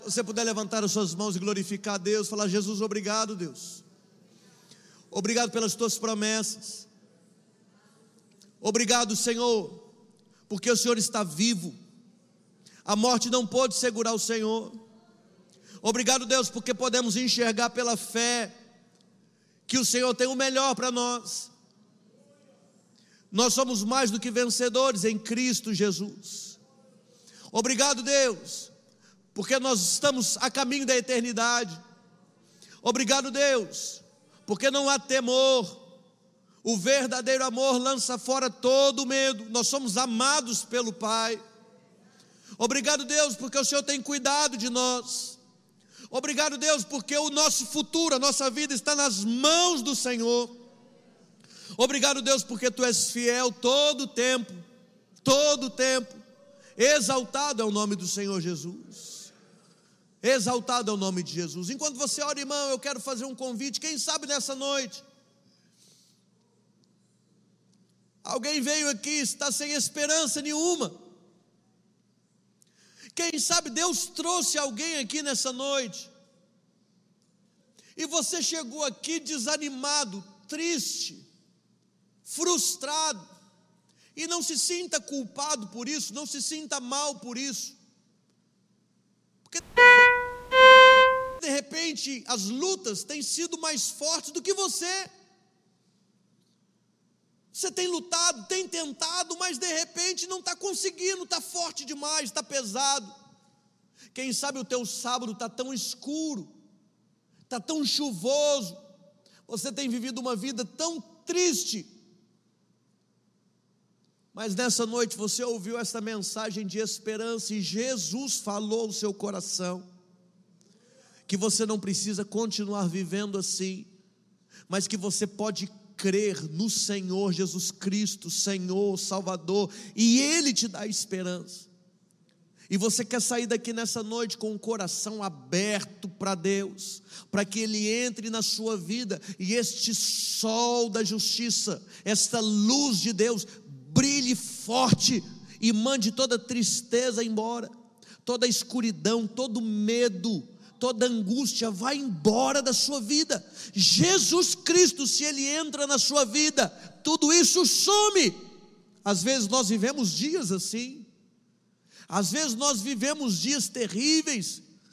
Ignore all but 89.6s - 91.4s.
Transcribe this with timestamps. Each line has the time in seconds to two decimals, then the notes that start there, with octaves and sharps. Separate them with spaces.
89.78 B4
90.54 C5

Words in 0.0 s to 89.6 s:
você puder levantar as suas mãos e glorificar a Deus, falar: Jesus, obrigado, Deus. Obrigado pelas tuas promessas. Obrigado, Senhor, porque o Senhor está vivo. A morte não pôde segurar o Senhor. Obrigado, Deus, porque podemos enxergar pela fé que o Senhor tem o melhor para nós. Nós somos mais do que vencedores em Cristo Jesus. Obrigado, Deus, porque nós estamos a caminho da eternidade. Obrigado, Deus, porque não há temor. O verdadeiro amor lança fora todo medo. Nós somos amados pelo Pai. Obrigado, Deus, porque o Senhor tem cuidado de nós. Obrigado, Deus, porque o nosso futuro, a nossa vida está nas mãos do Senhor. Obrigado, Deus, porque tu és fiel todo o tempo, todo o tempo. Exaltado é o nome do Senhor Jesus. Exaltado é o nome de Jesus. Enquanto você ora, irmão, eu quero fazer um convite. Quem sabe nessa noite, alguém veio aqui, está sem esperança nenhuma. Quem sabe Deus trouxe alguém aqui nessa noite, e você chegou aqui desanimado, triste, frustrado, e não se sinta culpado por isso, não se sinta mal por isso, porque